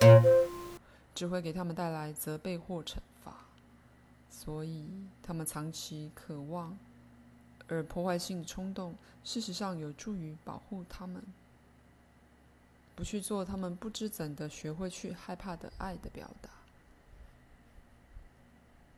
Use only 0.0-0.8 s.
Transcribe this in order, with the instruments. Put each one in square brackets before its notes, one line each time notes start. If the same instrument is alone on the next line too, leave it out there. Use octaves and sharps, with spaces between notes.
[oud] A#2 [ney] C#5
[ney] C5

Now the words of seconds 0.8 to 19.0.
只会给他们带来责备或惩罚，所以他们藏其渴望，而破坏性的冲动事实上有助于保护他们，不去做他们不知怎的学会去害怕的爱的表达。